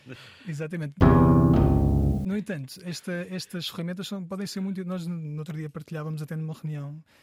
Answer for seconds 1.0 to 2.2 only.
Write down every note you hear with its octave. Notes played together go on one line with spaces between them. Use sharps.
G1 E2 C3
G1 C#2